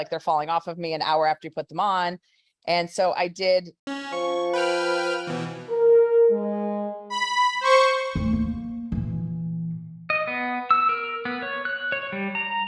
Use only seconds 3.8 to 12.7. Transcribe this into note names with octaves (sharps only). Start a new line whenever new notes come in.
C#4
F3 C#6
B4 G5 F6
B2 E3
A#4
G#3
B5
C5 C#6
D2 G3
A#3
A#2 E3
D#5
B3
E6
A#4
B3
C#5
F#6
C#5
G3
A#5